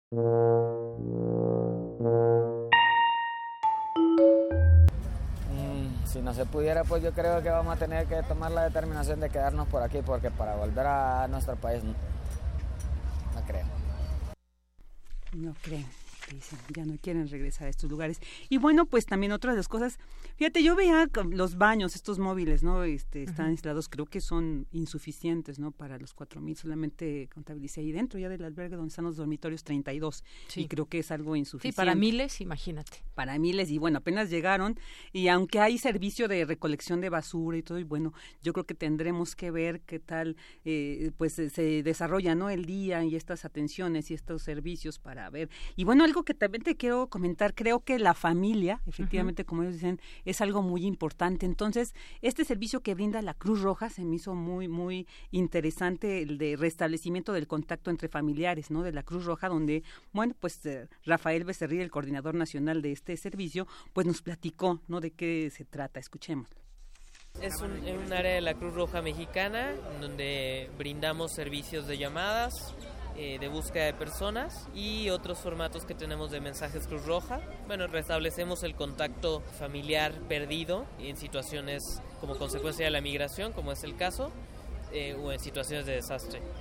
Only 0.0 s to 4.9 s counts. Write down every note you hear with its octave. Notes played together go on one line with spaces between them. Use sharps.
A#2
A#1
A#2
A#5
A5
E4
C#5
E2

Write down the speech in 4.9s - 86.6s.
Mm, si no se pudiera, pues yo creo que vamos a tener que tomar la determinación de quedarnos por aquí, porque para volver a nuestro país no, no creo. No dicen, ya no quieren regresar a estos lugares. Y bueno, pues también otra de las cosas, fíjate, yo veía los baños, estos móviles, ¿no? Este, están instalados, creo que son insuficientes, ¿no? Para los cuatro mil, solamente contabilicé ahí dentro ya del albergue donde están los dormitorios 32. Sí. Y creo que es algo Sí, insuficiente. para miles, imagínate. para miles y bueno, apenas llegaron y aunque hay servicio de recolección de basura y todo y bueno, yo creo que tendremos que ver qué tal eh, pues se- desarrolla no el día y estas atenciones y estos servicios para ver. Y bueno, algo que también te quiero comentar, creo que la familia, efectivamente como ellos dicen, es algo muy importante. Entonces, este servicio que brinda la Cruz Roja se me hizo muy muy interesante el de restablecimiento del contacto entre familiares, ¿no? De la Cruz Roja donde bueno, pues eh, Rafael Becerril, el coordinador nacional de este servicio, pues nos platicó, ¿no? De qué se trata. Escuchemos. Es un, es un área de la Cruz Roja Mexicana en donde brindamos servicios de llamadas, eh, de búsqueda de personas y otros formatos que tenemos de mensajes Cruz Roja. Bueno, restablecemos el contacto familiar perdido en situaciones como consecuencia de la migración, como es el caso, eh, o en situaciones de desastre.